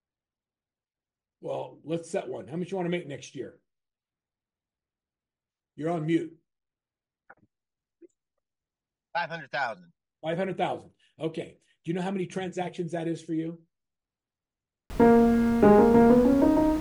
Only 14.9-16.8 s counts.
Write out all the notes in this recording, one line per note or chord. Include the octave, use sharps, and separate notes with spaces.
A#3
G#3
A#3
A#3
B3
C#4
D#4
D#4